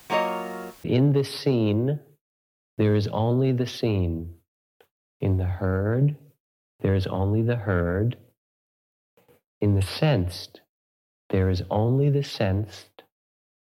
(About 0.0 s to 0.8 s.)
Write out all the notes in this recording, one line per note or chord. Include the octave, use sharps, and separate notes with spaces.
F#3 A#3 F4 C#5 D#5